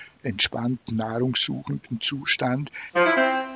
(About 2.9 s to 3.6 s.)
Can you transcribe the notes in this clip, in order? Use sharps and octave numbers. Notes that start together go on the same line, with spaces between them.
F3
E4
C4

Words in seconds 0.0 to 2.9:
entspannten, nahrungssuchenden Zustand